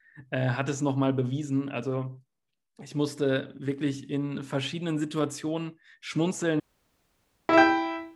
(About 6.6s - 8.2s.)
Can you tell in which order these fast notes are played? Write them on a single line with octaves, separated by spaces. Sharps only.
E4 E5 G5